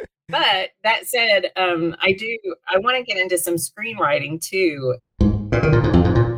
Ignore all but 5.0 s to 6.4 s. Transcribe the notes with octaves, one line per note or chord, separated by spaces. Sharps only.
G#2
A#2
D#3
A#2
G#2
F2
G#2
A#2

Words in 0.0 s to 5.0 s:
but that said, um, I do I want to get into some screenwriting too.